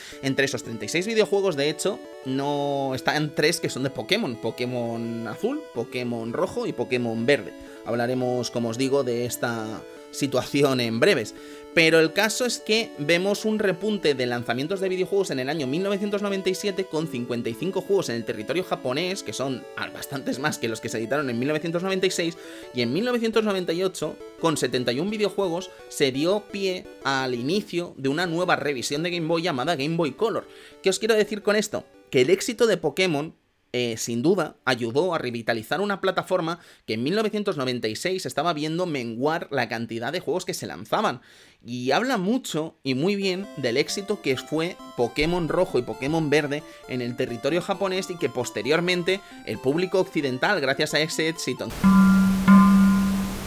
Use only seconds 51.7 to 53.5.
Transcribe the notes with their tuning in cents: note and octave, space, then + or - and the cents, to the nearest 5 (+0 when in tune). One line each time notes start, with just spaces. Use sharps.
G3 -45
G3 -15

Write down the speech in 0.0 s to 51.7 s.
Entre esos 36 videojuegos, de hecho, no están tres que son de Pokémon. Pokémon azul, Pokémon rojo y Pokémon verde. Hablaremos, como os digo, de esta situación en breves. Pero el caso es que vemos un repunte de lanzamientos de videojuegos en el año 1997 con 55 juegos en el territorio japonés, que son bastantes más que los que se editaron en 1996, y en 1998, con 71 videojuegos, se dio pie al inicio de una nueva revisión de Game Boy llamada Game Boy Color. ¿Qué os quiero decir con esto? Que el éxito de Pokémon eh, sin duda, ayudó a revitalizar una plataforma que en 1996 estaba viendo menguar la cantidad de juegos que se lanzaban. Y habla mucho y muy bien del éxito que fue Pokémon Rojo y Pokémon Verde en el territorio japonés y que posteriormente el público occidental, gracias a ese éxito en